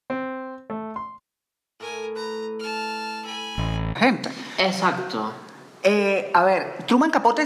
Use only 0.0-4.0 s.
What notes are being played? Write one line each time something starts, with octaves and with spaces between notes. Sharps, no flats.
C4
A3
C6
A2 A3 A#4 G#5
B4 A#5
A5 F6
A4 G#5 B5
A1 C4 D#4 E4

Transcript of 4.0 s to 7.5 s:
gente. Exacto. Eh, a ver, Truman Capote